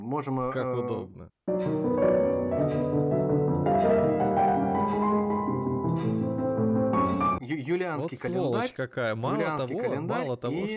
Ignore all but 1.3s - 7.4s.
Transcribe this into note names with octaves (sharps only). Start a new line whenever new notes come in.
F#3 D5
D#3
B3
C#5
F#3 D5
F#2
B3
E5
D3 D#5
B3
D3
F#3 E5
D3
F2
G3 F5
E5
A#3 D#5
E5
D#3
G3 F#5
G3 G5
F#5
C#4
G#3 B5
G#3 B5
C6
G#3
G#3 B5
C3
C3
E3
A2
C4
C4
A2
C4
F#2 C#6
F#2
D6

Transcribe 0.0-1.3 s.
Можем... Как э, удобно.